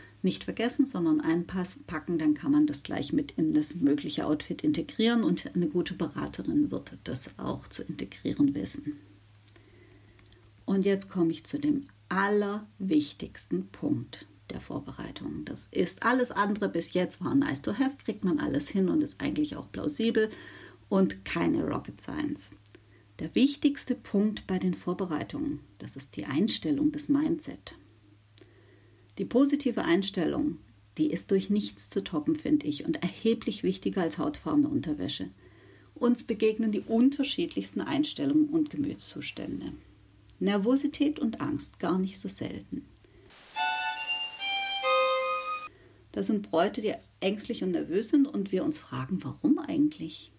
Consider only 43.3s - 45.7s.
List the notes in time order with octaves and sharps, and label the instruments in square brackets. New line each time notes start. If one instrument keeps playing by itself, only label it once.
[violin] F#5 A5
F7
G5 G6
C5 D#6
D#6